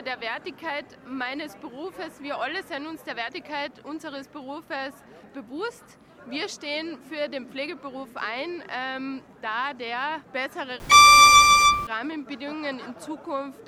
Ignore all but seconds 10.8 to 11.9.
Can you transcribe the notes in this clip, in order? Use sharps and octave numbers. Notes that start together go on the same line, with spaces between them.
D6